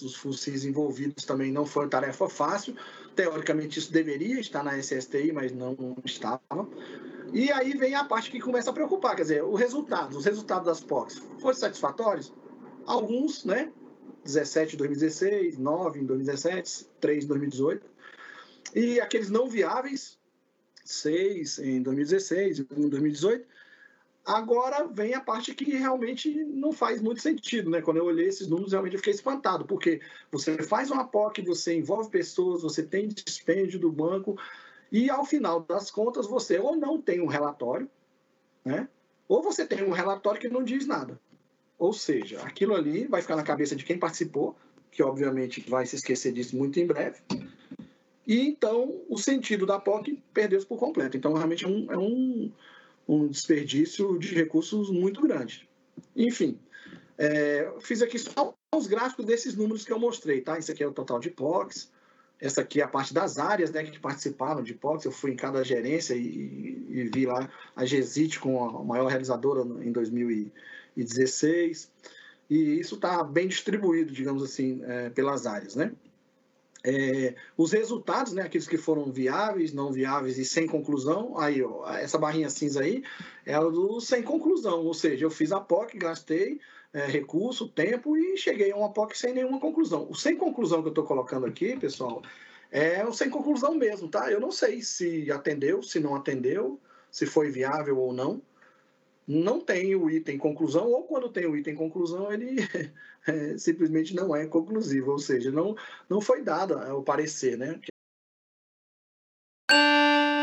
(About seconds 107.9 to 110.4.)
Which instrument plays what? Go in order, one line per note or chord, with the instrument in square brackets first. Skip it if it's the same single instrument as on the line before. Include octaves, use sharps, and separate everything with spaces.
[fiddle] D4 [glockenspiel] G6 F7